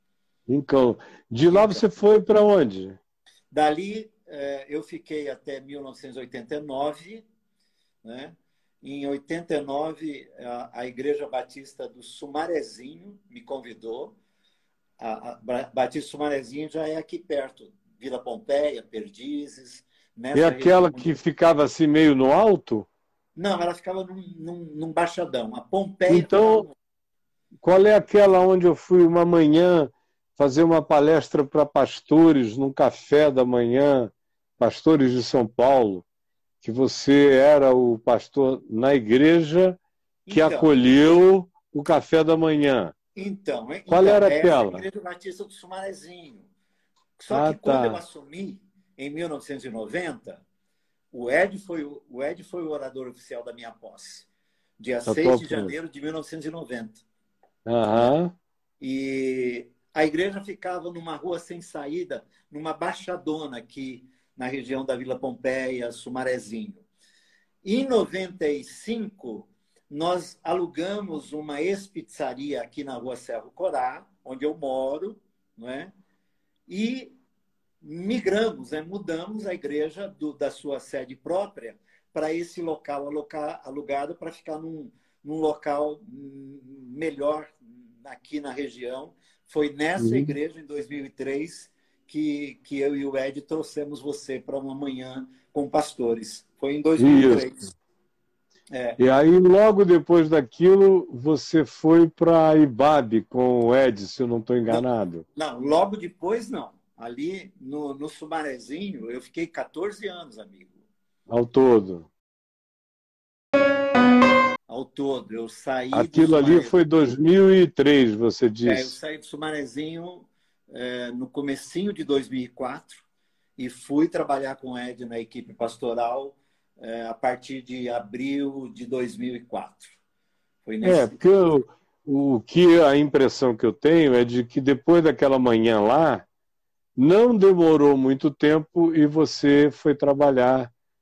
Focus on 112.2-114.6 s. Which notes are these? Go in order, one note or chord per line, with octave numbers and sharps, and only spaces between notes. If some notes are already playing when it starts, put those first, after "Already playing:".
C#4
B3
C5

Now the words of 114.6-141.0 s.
Ao todo. Eu saí. Aquilo ali foi 2003, você disse. É, eu saí do Sumarezinho é, no comecinho de 2004 e fui trabalhar com o Ed na equipe pastoral é, a partir de abril de 2004. Foi nesse... É, porque eu, o que a impressão que eu tenho é de que depois daquela manhã lá, não demorou muito tempo e você foi trabalhar